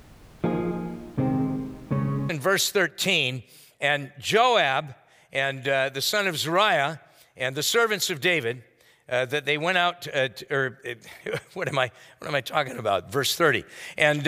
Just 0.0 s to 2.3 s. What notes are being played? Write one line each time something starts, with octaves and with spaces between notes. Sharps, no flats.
F3 A#3 D#4 G#4
C2 C3 D#3 G#3 C4
C#3 G#3 C#4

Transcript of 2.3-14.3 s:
in verse 13, and Joab and uh, the son of Zeruiah and the servants of David, uh, that they went out, uh, to, or what am I, what am I talking about? Verse 30. And